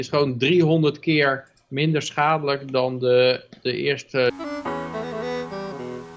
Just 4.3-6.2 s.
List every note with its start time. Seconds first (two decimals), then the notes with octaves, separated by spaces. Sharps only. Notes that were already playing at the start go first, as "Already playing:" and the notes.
Already playing: F#2
4.39 E4
4.44 D4
4.65 E2 E3 C#4
4.94 A3
5.03 B3
5.12 A3
5.22 B3
5.51 G3
5.72 C#3
5.78 B2